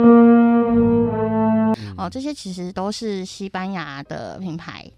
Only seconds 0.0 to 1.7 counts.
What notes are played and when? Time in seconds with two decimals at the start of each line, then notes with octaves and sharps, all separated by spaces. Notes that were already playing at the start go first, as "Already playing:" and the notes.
Already playing: A#3
0.64 A1 G2 A#3
1.10 A3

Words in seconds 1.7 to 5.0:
哦，这些其实都是西班牙的品牌。